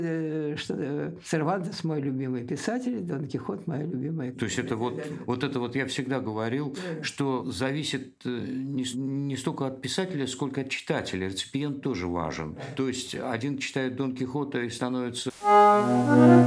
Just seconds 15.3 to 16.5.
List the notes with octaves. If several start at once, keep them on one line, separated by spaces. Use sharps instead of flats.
G#3 G#4
B2
B2 D4
D#4
F4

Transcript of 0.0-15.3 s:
э, что э, Сервантес мой любимый писатель, Дон Кихот моя любимая книга. То есть это вот, вот это вот я всегда говорил, говорил, что зависит э, не, не столько от писателя, сколько от читателя. Реципиент тоже важен. То есть один читает Дон Кихота и становится